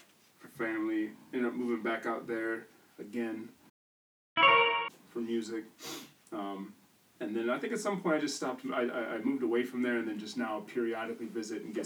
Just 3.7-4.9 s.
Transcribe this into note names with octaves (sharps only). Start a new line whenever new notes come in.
E4
C#5
A#4